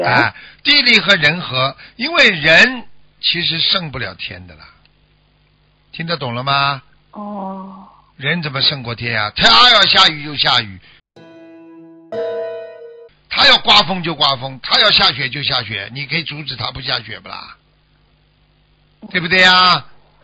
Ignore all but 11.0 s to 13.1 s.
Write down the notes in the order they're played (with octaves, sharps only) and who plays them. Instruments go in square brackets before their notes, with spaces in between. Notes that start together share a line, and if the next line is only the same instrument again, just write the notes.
[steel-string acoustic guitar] E3
[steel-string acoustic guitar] A#4 B4 D#5 [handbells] E5